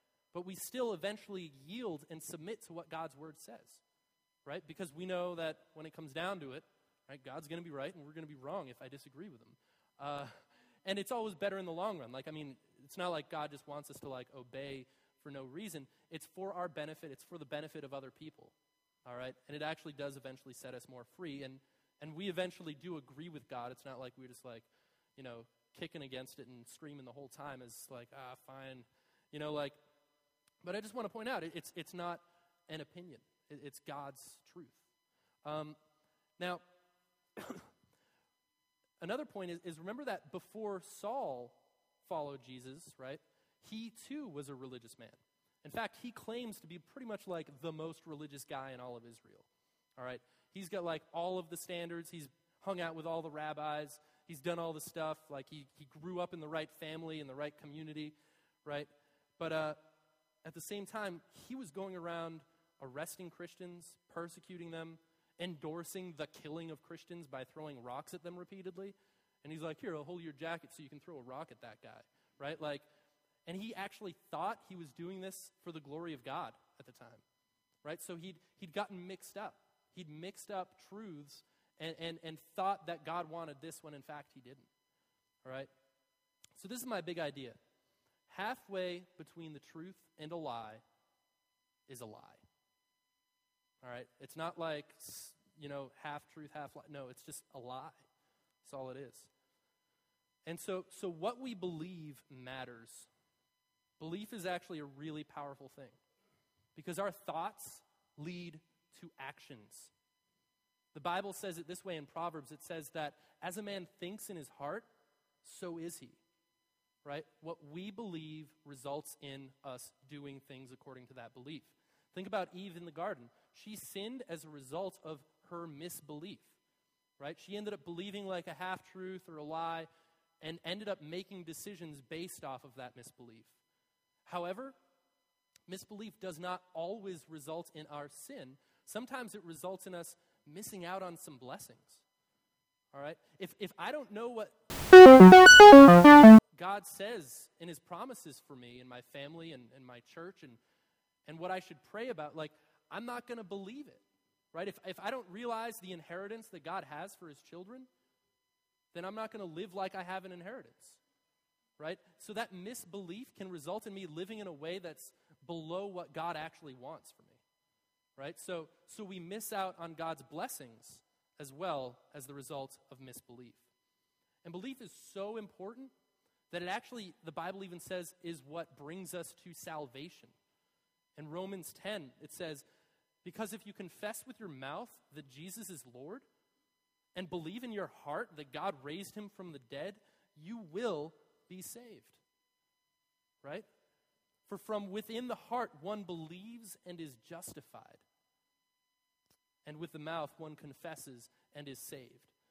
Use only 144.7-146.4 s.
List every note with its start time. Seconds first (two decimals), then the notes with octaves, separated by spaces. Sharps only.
144.93 F#4
145.06 C4
145.20 F#3
145.32 F#4
145.46 F#6
145.60 G#4
145.72 C#4
145.88 F3
146.04 D4
146.23 A3